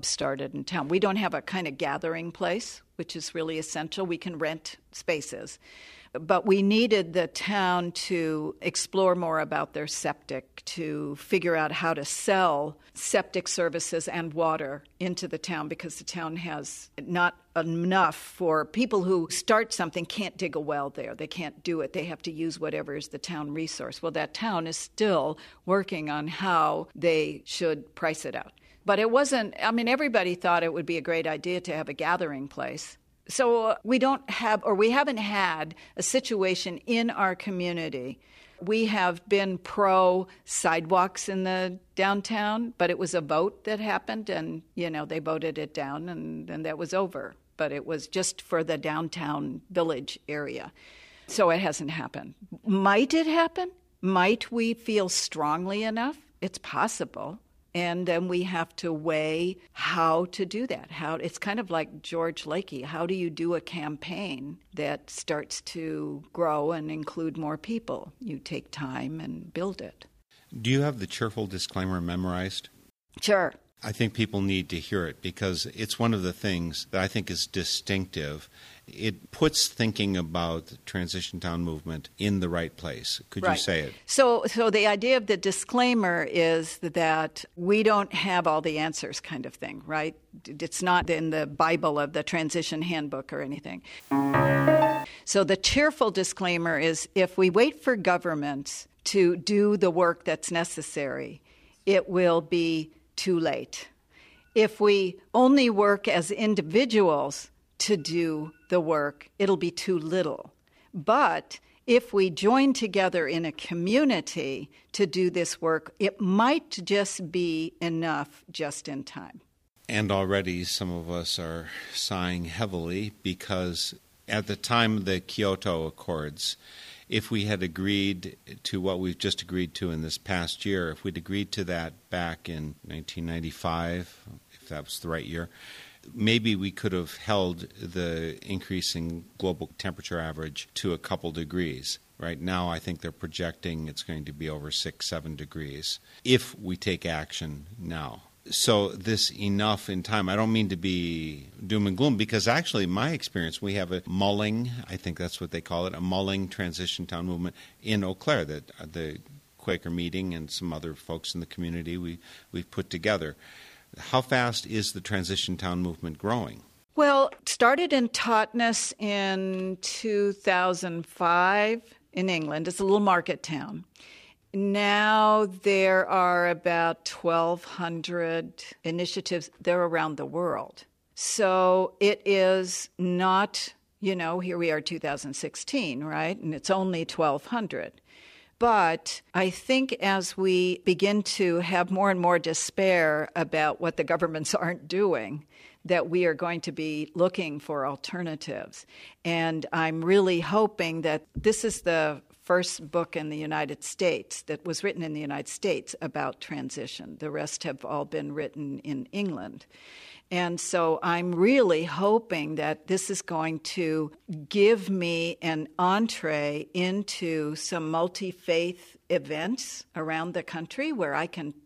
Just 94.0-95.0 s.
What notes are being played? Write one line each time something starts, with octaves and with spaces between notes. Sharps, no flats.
C#3
C#2
D#4
A5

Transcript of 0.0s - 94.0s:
started in town. We don't have a kind of gathering place, which is really essential. We can rent spaces but we needed the town to explore more about their septic, to figure out how to sell septic services and water into the town because the town has not enough for people who start something can't dig a well there. They can't do it. They have to use whatever is the town resource. Well, that town is still working on how they should price it out. But it wasn't, I mean, everybody thought it would be a great idea to have a gathering place. So uh, we don't have, or we haven't had a situation in our community. We have been pro sidewalks in the downtown, but it was a vote that happened, and you know they voted it down, and then that was over. But it was just for the downtown village area, so it hasn't happened. Might it happen? Might we feel strongly enough? It's possible. And then we have to weigh how to do that. How it's kind of like George Lakey. How do you do a campaign that starts to grow and include more people? You take time and build it. Do you have the cheerful disclaimer memorized? Sure. I think people need to hear it because it's one of the things that I think is distinctive. It puts thinking about the transition town movement in the right place. Could Right. you say it? So, so the idea of the disclaimer is that we don't have all the answers, kind of thing, right? It's not in the Bible of the transition handbook or anything.